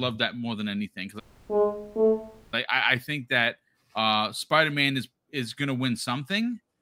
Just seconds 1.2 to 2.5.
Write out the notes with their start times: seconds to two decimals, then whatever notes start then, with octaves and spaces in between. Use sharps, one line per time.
1.50 G#3
1.96 A3